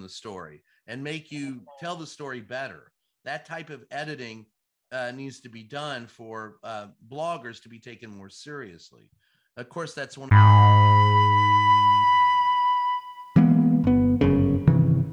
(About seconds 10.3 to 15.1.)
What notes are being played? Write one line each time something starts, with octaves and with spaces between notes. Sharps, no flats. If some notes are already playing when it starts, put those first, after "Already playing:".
G#2 B5
E3 G#3 A#3 B3
G1 B3
G1 F#2 C#3
G1 C3 D#3 E3